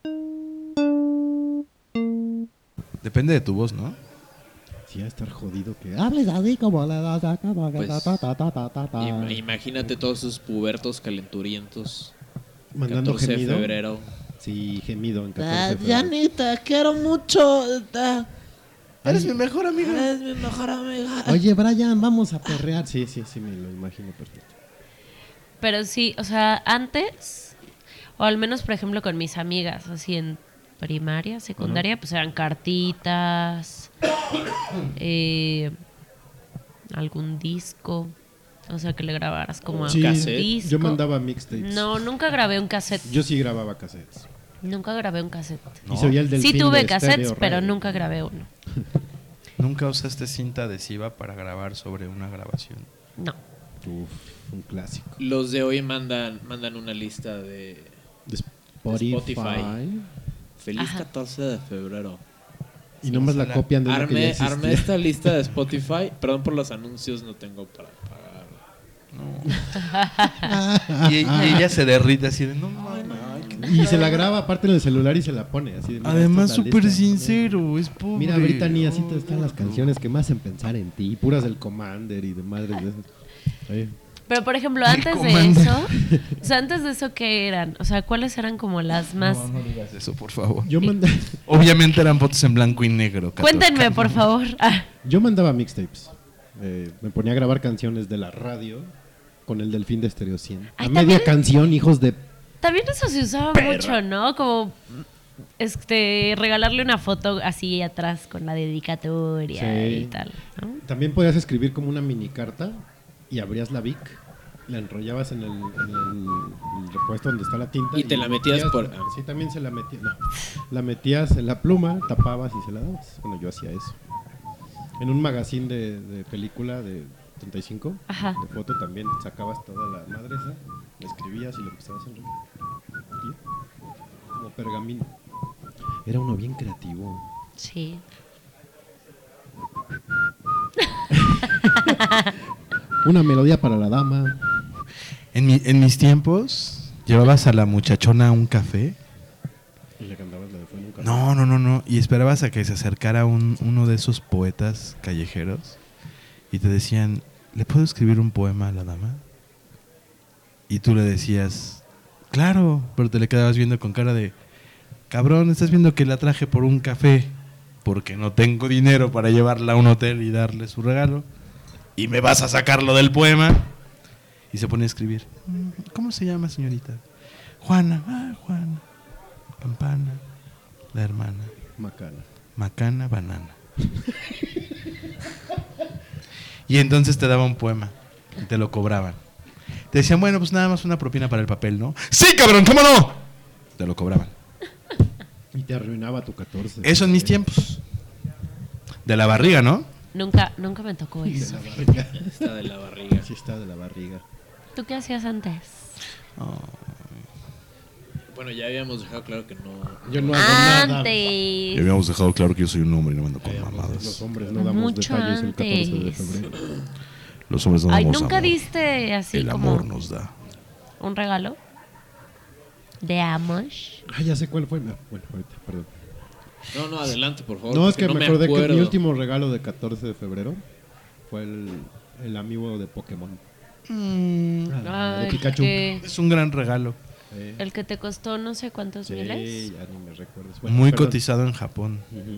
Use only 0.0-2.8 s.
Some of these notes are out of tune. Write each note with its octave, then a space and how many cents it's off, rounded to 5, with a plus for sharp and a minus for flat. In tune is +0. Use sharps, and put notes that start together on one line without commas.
D#4 +5
D4 -20
A#3 -30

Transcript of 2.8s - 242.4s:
Depende de tu voz, ¿no? Sí, a estar jodido que hables así como la Pues. Im- Imagínate todos esos pubertos calenturientos. Mandando 14 de gemido. febrero. Sí, gemido en 14 Ah, de febrero. Janita, quiero mucho. ah, Eres mi mejor amiga. Eres mi mejor amiga. Oye, Brian, vamos a perrear. Sí, sí, sí, me lo imagino perfecto. Pero sí, o sea, antes, o al menos, por ejemplo, con mis amigas, así en primaria, secundaria, pues eran cartitas, eh, algún disco, o sea, que le grabaras como a Sí, un cassette. disco. Yo mandaba mixtapes. No, nunca grabé un cassette. Yo sí grababa cassettes. Nunca grabé un cassette. Y el Sí tuve de cassettes, pero Radio. nunca grabé uno. Nunca usaste cinta adhesiva para grabar sobre una grabación. No. Uf, un clásico. Los de hoy mandan, mandan una lista de De Spotify. Spotify. Feliz Ajá. 14 de febrero. Y nomás la copian de una que ya Armé, existía. armé esta lista de Spotify. Perdón por los anuncios, no tengo para pagar. Y, y ella se derrite así de, no mames. Y se la graba aparte en el celular y se la pone así. de, Además, súper sincero, es pobre. Mira, Brittany, así te están las canciones que me hacen pensar en ti, puras del Commander y de madres de esas. Pero por ejemplo, antes de eso, o sea, antes de eso, ¿qué eran? O sea, ¿cuáles eran como las más... No, no digas eso, por favor. Yo, manda- Obviamente eran fotos en blanco y negro. Cuéntenme, Catorca. por favor. Ah, yo mandaba mixtapes. Eh, me ponía a grabar canciones de la radio con el Delfín de Stereo 100. A Ay, media también- canción, hijos de... también eso se usaba mucho, ¿no? Como este regalarle una foto así atrás con la dedicatoria Sí. y tal, ¿no? También podías escribir como una mini carta y abrías la Vic, la enrollabas en el, en el- el repuesto donde está la tinta. Y te la metías por- ah. Sí, también se la metías. No, la metías en la pluma, tapabas y se la dabas. Bueno, yo hacía eso. En un magazine de, de película de 35, Ajá. de foto también sacabas toda la madre esa, la escribías y lo empezabas a enrollar. Como pergamino. Era uno bien creativo. Sí. Una melodía para la dama. En, mi- en mis tiempos, llevabas a la muchachona a un café. Y le cantabas la de Fue nunca. No, no, no, no. Y esperabas a que se acercara un, uno de esos poetas callejeros y te decían, ¿le puedo escribir un poema a la dama? Y tú le decías, claro, pero te le quedabas viendo con cara de, cabrón, estás viendo que la traje por un café porque no tengo dinero para llevarla a un hotel y darle su regalo. Y me vas a sacarlo del poema. Y se pone a escribir. "Mm, ¿Cómo se llama, señorita? Juana. Ah, Juana. Campana. La hermana. Macana. Macana, banana. y entonces te daba un poema y te lo cobraban. Te decían, bueno, pues nada más una propina para el papel, ¿no? ¡Sí, cabrón! ¿Cómo no? Te lo cobraban. Y te arruinaba tu 14. Eso en mis tiempos. De la barriga, ¿no? Nunca nunca me tocó De eso. la barriga. Está de la barriga. Sí, está de la barriga. ¿Tú qué hacías antes? Bueno, ya habíamos dejado claro que no. Yo no hago nada. Antes. habíamos dejado claro que yo soy un hombre y no ando con Ay, mamadas. Los hombres no damos Mucho detalles el 14 de antes. febrero. Los hombres no Ay, damos ¿nunca amor. diste así El como amor nos da. un regalo? ¿De Amos? Ah, ya sé cuál fue. No, Bueno, ahorita, perdón. No, no, adelante, por favor. No, es porque que me me acordé que mi acuerdo. último regalo de 14 de febrero fue el, el amigo de Pokémon. Ah, de Pikachu. que- Es un gran regalo. Eh, el que te costó no sé cuántos sí, miles. ya ni me recuerdas. Bueno, Muy perdón. cotizado en Japón.